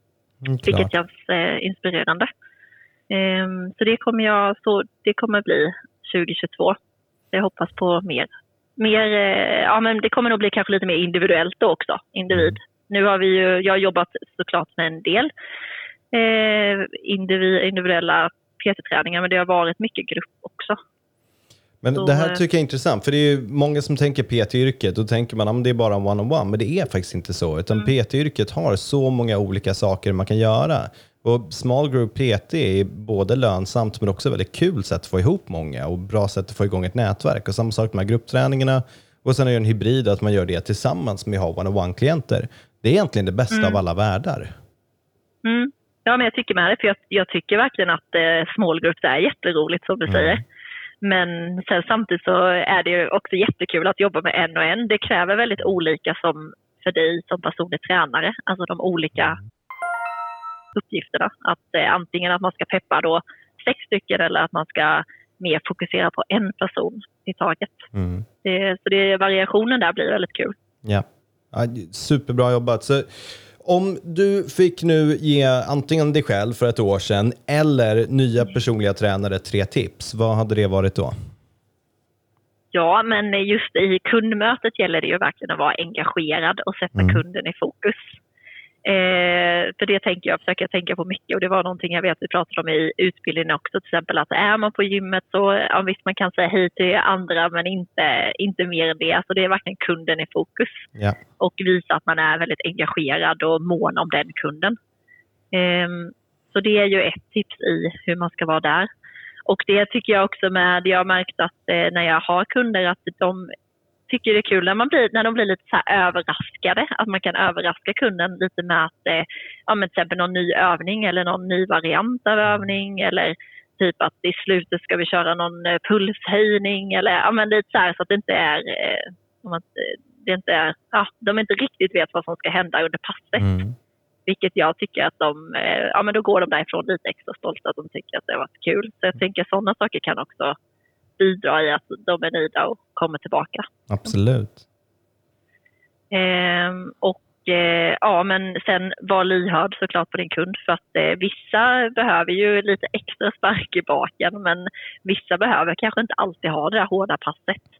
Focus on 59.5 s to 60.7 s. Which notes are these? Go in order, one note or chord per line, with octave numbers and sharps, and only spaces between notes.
C6
F5
A#5
E6